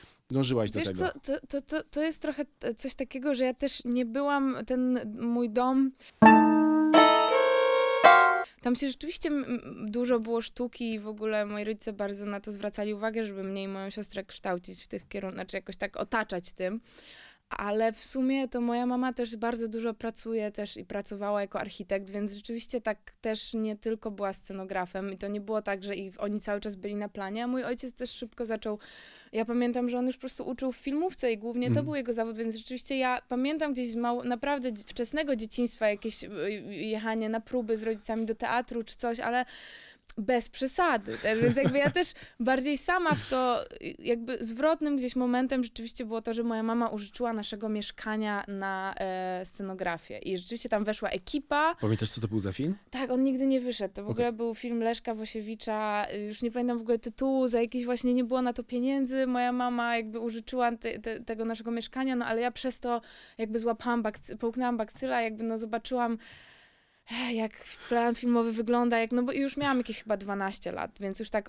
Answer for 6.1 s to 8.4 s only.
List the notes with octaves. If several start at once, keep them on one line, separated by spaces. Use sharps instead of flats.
A3 D#4 A5
E4 A4 D#5 A#5
A#4 C5 C#5
F#4 G4 F5 C6